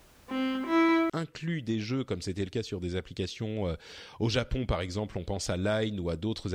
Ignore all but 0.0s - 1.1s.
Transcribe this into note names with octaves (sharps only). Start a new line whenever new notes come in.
C4
E4